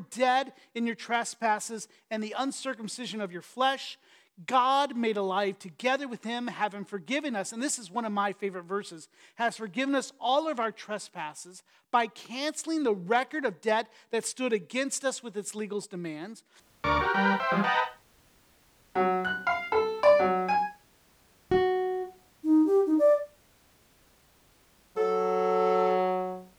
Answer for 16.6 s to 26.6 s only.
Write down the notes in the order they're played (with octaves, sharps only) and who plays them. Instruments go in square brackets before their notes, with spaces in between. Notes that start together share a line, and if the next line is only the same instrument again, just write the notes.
[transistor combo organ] D2 A#4 D5 C#6 D6
F#4 G4 A#4
G3 A#4 B4 G5
C5 E5 G5
F3 G3 G#3
B4 D#5 F#5 G5 A5 A#5
[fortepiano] F#3
F#6
F5
A4
D5
F#3
G#5
[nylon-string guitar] F#4
[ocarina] D#4
G4
D#4
D5
[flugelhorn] F#3 [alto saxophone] A4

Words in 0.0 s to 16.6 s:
dead in your trespasses and the uncircumcision of your flesh, God made alive together with him, having forgiven us, and this is one of my favorite verses, has forgiven us all of our trespasses by canceling the record of debt that stood against us with its legal demands.